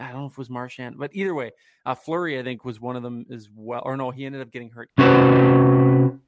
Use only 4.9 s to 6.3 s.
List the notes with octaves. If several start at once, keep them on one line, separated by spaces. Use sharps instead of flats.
C3 C#4 F#4 B4 C5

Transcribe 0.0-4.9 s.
I don't know if it was Marchand, but either way, uh, Fleury I think was one of them as well. Or no, he ended up getting hurt.